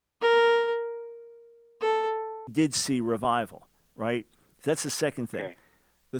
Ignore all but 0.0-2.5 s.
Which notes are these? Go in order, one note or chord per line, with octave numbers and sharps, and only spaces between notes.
A#4
A4